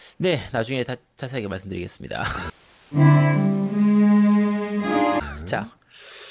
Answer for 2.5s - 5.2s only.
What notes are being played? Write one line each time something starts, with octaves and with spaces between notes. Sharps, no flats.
D3 C4 E4
G3
G#3
D4 D#4 F4 G#4